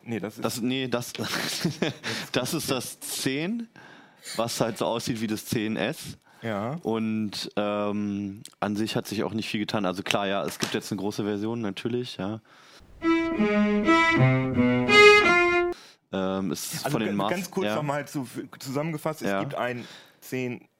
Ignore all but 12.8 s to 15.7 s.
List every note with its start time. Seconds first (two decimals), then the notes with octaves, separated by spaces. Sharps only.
13.04 E4
13.36 G#3
13.86 E4
14.19 C3
14.54 B2
14.90 G#4
15.25 F4